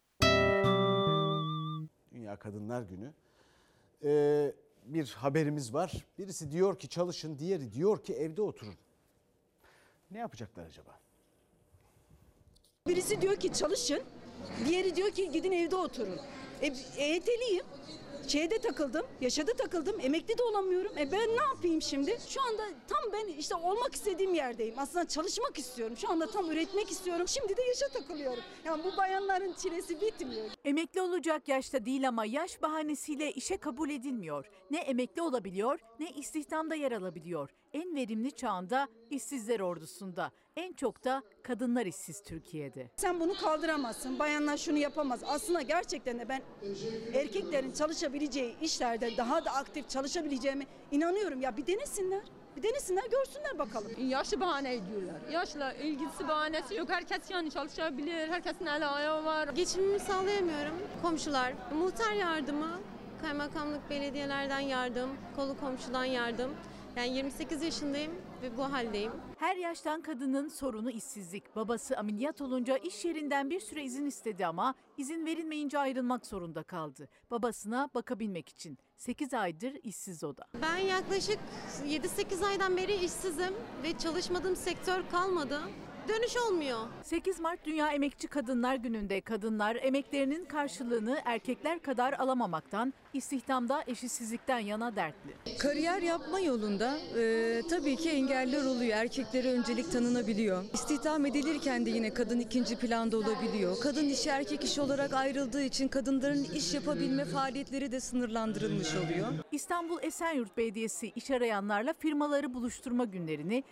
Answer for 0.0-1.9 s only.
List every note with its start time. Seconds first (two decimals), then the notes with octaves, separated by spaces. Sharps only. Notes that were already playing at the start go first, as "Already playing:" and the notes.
0.22 E2 A#2 G3 C4 D#5 E5
0.64 B2 F#3 D6
1.07 D#3